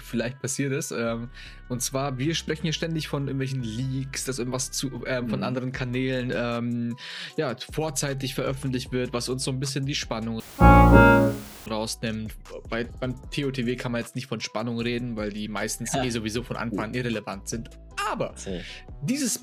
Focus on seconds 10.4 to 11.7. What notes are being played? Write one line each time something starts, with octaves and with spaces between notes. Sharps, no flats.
A#1 C#4
A#2 G#3 A#3 C#4